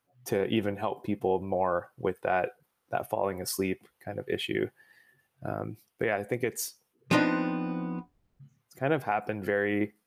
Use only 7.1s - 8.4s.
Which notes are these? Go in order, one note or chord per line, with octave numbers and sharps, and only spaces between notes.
F3 B3 C4 D4 D#4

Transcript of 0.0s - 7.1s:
to even help people more with that, that falling asleep kind of issue. Um, but yeah, I think it's,